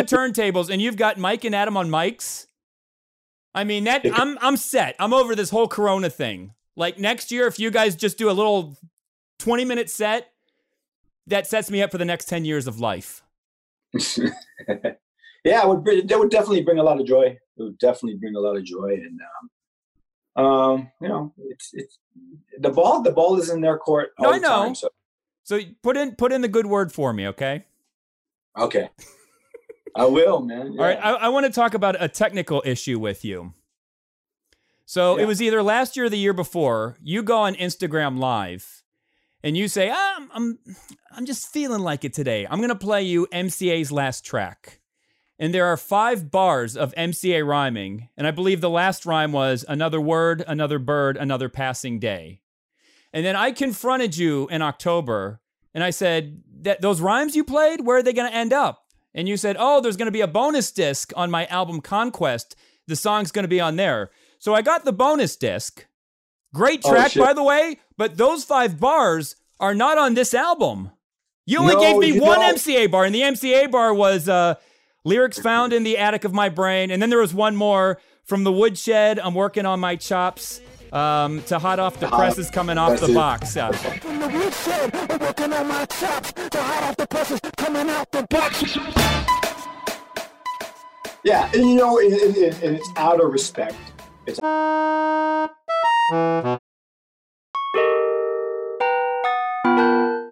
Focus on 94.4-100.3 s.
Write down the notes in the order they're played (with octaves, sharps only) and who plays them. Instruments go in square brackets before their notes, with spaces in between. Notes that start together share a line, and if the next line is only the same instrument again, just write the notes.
[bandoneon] D#4
E5
A#5
E3
B2
[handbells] C#6
G4 A4 A#4 D#5
B4 G5 A#5
F#5 D#6 A6
B3 F4 G5 B5
A#4 A5 F#6 G6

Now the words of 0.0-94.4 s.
No. the turntables and you've got Mike and Adam on mics, I mean that I'm I'm set. I'm over this whole Corona thing. Like next year, if you guys just do a little 20 minute set, that sets me up for the next 10 years of life. yeah, it would bring, that would definitely bring a lot of joy. It would definitely bring a lot of joy, and um, um, you know, it's it's the ball. The ball is in their court. No, I the time, know. so So put in put in the good word for me, okay? okay, I will, man. All right. I, I want to talk about a technical issue with you. So Yeah. it was either last year or the year before. You go on Instagram Live and you say, ah, I'm, I'm, I'm just feeling like it today. I'm going to play you MCA's last track. And there are five bars of MCA rhyming. And I believe the last rhyme was another word, another bird, another passing day. And then I confronted you in October and I said, that those rhymes you played, where are they going to end up? And you said, oh, there's going to be a bonus disc on my album Conquest. The song's going to be on there. So I got the bonus disc. Great Oh, track, shit. by the way, but those five bars are not on this album. You only No, gave me one don't. MCA bar, and the MCA bar was uh, lyrics found in the attic of my brain. And then there was one more from the woodshed. I'm working on my chops um, to hot off the presses coming off the box. Uh, From the woodshed, I'm working on my chops. The hot off the presses coming out the box. Yeah, and you know, and, and, and and it's out of respect. It's